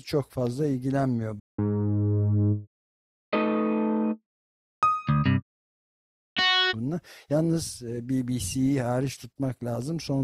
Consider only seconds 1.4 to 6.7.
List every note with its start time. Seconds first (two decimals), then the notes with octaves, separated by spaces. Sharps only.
1.58 G#2
3.33 A3 D#4 A4 B4 D#5
4.83 D#6
5.09 D2
5.26 G2 C3
6.39 F#4